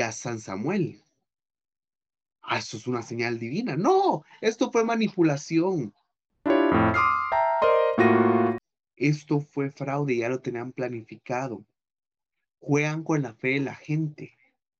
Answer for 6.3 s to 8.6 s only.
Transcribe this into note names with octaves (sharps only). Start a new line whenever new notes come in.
D4 E4 F4 G4 C#5
F2 A2
C6 D6 D#6 F6 C7
E5 G5 A5 A#5
A#4 C5 D5 D#5 C6
A2 A#3 F4 F#4 A#6 D#7